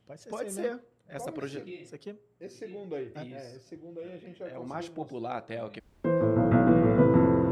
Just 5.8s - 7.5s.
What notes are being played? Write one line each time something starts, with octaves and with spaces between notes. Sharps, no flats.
E3 C5
A2
B1
B1
E3
A2
C3 B4
F2